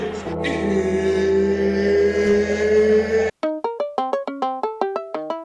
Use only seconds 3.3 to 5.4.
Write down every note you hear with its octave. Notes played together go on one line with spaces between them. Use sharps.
D#4
A#4
D5
C4
C#5
C#4
C4
A4
G4
E5
D#3
E4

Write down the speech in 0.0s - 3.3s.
It's